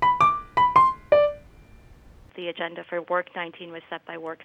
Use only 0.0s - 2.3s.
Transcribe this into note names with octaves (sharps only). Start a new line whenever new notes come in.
B5
D6
B5
C6
D5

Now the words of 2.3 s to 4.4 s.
the agenda for WRC 19 was set by WRC